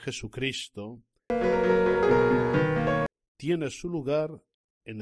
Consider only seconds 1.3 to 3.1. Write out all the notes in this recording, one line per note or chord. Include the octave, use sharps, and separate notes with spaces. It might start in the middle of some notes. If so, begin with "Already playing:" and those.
Already playing: A#3 B4
F#3 B4
A#4
F#3
A#4
F#3 B4
A#4
G#4
B2 A#4
B2
D#3 B4
A#3
C#5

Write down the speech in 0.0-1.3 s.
Jesucristo